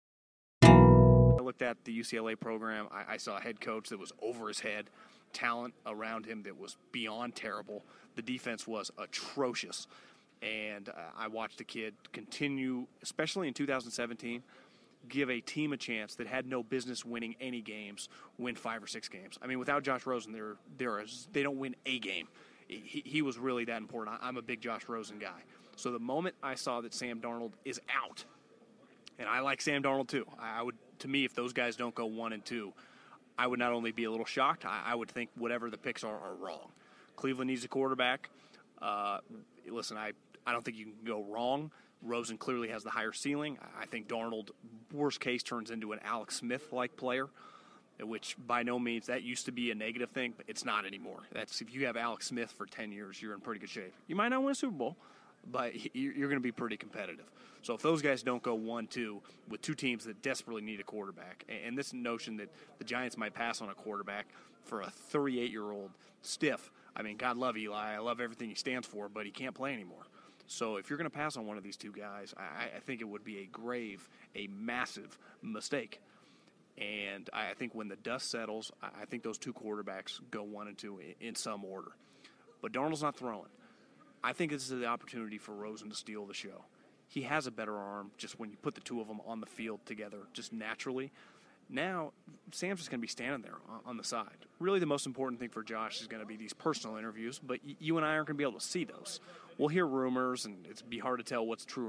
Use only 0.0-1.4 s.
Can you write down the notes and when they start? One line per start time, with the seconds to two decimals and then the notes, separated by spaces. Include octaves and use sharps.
0.62 B1 B2 E3 A#3